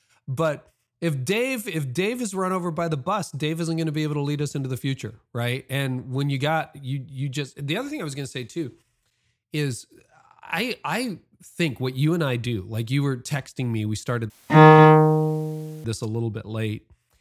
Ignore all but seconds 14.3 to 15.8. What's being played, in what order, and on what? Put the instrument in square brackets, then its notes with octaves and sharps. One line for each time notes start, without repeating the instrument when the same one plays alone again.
[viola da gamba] D#3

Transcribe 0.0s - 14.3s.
But if Dave, if Dave is run over by the bus, Dave isn't going to be able to lead us into the future, right? And when you got you, you just the other thing I was going to say too is I I think what you and I do, like you were texting me, we started